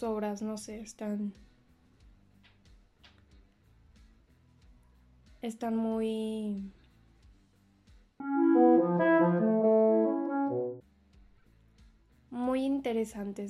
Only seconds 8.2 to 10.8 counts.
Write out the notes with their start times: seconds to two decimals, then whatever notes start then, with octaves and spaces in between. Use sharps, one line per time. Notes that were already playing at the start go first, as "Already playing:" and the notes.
Already playing: C#4
8.34 E4
8.55 B3
8.77 F3
8.99 E4
9.20 F3
9.41 A3
9.63 A3
9.85 E4
10.06 C#4
10.28 C#4
10.49 B2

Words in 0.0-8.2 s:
obras, no sé, están... Están muy...